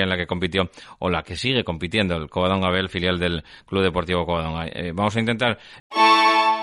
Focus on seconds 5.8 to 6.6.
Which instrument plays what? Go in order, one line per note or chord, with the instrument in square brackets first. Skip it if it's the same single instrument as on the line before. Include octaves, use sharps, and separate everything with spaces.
[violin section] A3 E4 A4 A5 C#6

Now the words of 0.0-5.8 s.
en la que compitió, o la que sigue compitiendo, el Covadonga Abed, filial del Club Deportivo Covadonga. vamos a intentar